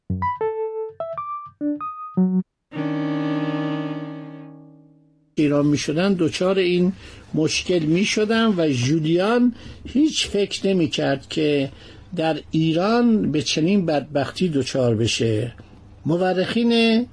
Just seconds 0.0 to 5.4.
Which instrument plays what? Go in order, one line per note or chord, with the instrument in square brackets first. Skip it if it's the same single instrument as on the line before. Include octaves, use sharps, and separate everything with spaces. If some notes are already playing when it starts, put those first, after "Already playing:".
[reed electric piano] F#2
B5
A4
E5
D6
D4
D#6
F#3
[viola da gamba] D#3 C#4 D4